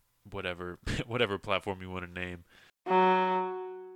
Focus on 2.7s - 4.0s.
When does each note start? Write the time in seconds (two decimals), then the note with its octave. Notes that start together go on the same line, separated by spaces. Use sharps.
2.88 F#3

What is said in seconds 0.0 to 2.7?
whatever whatever platform you want to name,